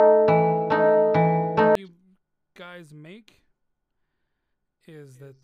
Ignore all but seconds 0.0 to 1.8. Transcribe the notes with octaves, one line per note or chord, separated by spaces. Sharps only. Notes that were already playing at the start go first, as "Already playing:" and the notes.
Already playing: A3 D#4
E3
A3 D#4
E3
A3 D#4